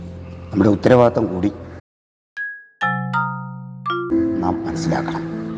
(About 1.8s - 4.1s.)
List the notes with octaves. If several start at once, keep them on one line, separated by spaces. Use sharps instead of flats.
G#6
C3 F#3 G#5 A6
A#5 D#6 F6
F4 D6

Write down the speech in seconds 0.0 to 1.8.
നമ്മുടെ ഉത്തരവാദിത്തം കൂടി